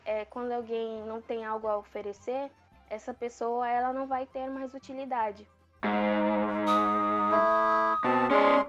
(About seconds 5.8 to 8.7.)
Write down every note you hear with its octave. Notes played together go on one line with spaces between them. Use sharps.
G#2
D#6
A3 E4
B2 C4 A5
G#3 C#4 G#4 D5 C6